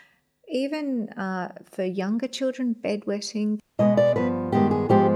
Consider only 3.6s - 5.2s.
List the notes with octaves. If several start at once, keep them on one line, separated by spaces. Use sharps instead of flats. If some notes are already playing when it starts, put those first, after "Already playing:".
B2 G#3 B3 D#5
D5
G2 F3 B3 B4
G2 D#3 G#3 B3 G4
G#4
G#2 F3 G#3 B3 G4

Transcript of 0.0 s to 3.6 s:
even uh, for younger children, bedwetting.